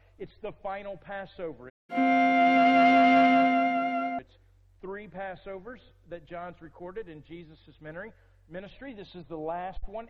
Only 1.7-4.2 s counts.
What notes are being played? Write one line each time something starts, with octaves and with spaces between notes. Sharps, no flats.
C4 F5